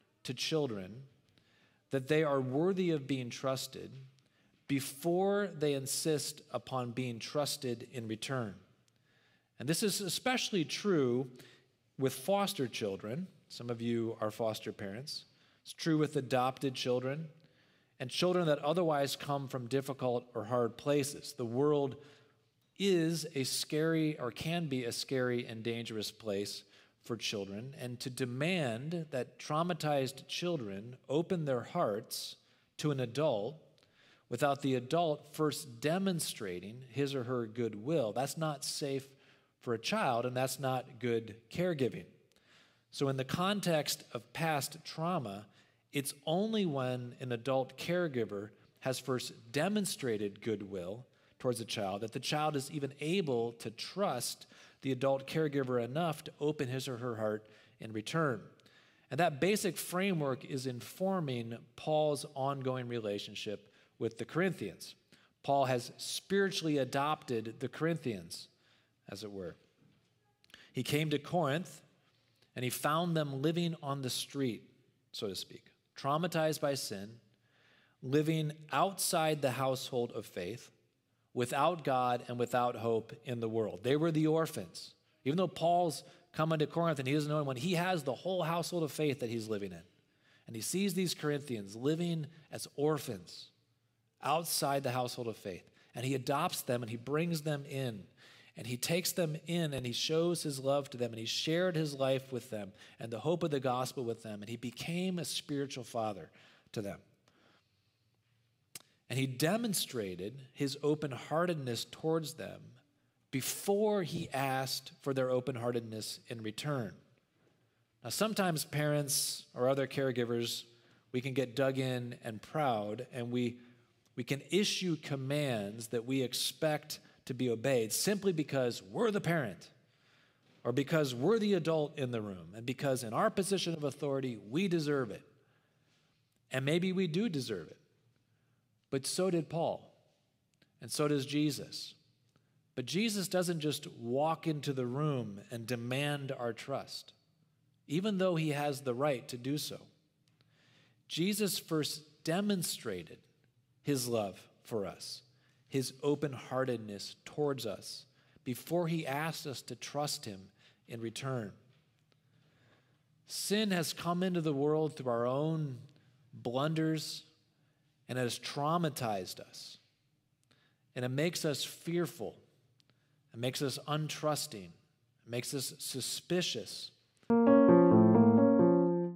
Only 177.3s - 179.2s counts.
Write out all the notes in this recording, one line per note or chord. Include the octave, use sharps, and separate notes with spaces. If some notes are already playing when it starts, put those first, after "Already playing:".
Already playing: A#3
C#4
F3
A2
A#3
C#4
F3